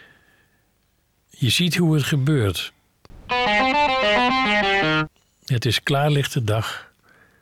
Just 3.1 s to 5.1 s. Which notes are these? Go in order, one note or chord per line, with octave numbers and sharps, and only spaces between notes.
B3
G#3
C4
D4
C4
G#3
B3
C4
G#3
G3
D#3